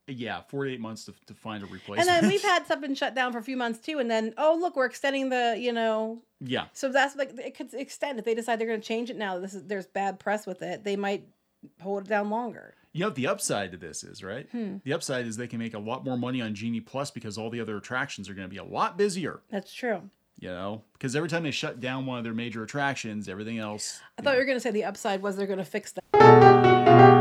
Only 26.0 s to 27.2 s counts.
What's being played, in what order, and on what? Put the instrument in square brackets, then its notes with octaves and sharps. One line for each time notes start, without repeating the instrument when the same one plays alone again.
[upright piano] G#4
B2 G#3 A4
G4
F#4
B2 G#3 F4
G4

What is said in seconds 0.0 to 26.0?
yeah, four to eight months to, to find a replacement. And then we've had stuff been shut down for a few months too. And then, oh, look, we're extending the, you know. yeah, So that's like it could extend if they decide they're going to change it now. This is there's bad press with it. They might hold it down longer. You know what the upside to this is, right? Hmm. The upside is they can make a lot more money on Genie Plus because all the other attractions are going to be a lot busier. That's true. You know, because every time they shut down one of their major attractions, everything else. I thought you were going to say the upside was they're going to fix the